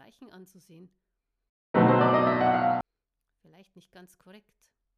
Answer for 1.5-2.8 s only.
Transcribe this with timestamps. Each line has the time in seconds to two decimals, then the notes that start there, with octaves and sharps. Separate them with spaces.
1.74 B2 F#3 A3 C4 D#4 B4
1.88 C5
2.01 D5
2.14 D#5
2.27 E5
2.41 F#5
2.54 F5